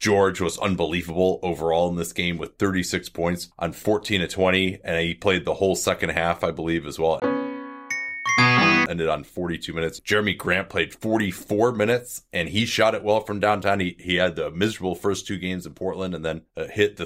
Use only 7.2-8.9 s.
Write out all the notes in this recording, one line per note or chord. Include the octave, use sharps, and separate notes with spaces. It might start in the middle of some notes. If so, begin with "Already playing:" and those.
B3 C#4
A#6 C#7
C#6 A#6 C7
B2 B3 D#6 G#6 D#7
G2 E3 B3